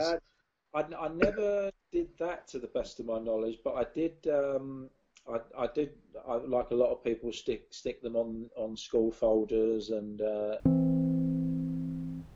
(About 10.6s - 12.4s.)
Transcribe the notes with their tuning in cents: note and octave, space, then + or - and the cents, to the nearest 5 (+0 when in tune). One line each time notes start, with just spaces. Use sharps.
E3 +0 C4 +0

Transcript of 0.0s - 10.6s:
Uh, I, I never did that to the best of my knowledge, but I did. Um, I, I did. I, like a lot of people, stick stick them on, on school folders and uh,